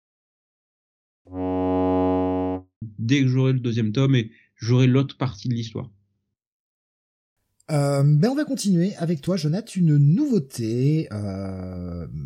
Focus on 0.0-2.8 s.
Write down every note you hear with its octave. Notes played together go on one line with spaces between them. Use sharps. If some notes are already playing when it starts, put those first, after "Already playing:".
F#2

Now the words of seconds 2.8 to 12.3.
dès que j'aurai le deuxième tome et j'aurai l'autre partie de l'histoire. Euh, ben on va continuer avec toi, Jonathan, une nouveauté, euh,